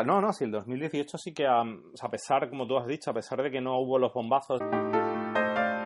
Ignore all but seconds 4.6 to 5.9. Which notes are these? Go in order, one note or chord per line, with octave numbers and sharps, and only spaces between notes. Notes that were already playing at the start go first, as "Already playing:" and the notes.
Already playing: A2 A3 D#4 G4
A2 D#4 G4
A3 F4 A4
A3
A3 C5 D#5
A3 D5 F5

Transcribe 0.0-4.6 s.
no, no, si el 2018 sí que. a pesar, como tú has dicho, a pesar de que no hubo los bombazos